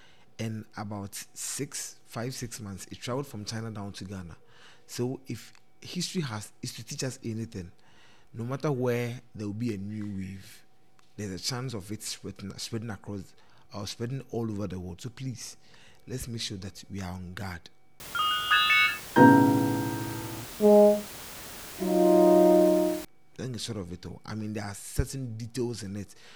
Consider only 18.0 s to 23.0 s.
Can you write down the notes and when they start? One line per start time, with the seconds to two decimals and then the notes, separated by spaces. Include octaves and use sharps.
18.15 D#6 F6
18.31 F#6
18.51 D#6 F#6 G#6 A6 E7
18.70 A6 C#7 E7
19.16 B1 A2 C#3 B4 A#5 G6
20.62 G#3
21.80 F#3 D#4 F4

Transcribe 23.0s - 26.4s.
Then sort of it all. I mean, there are certain details in it,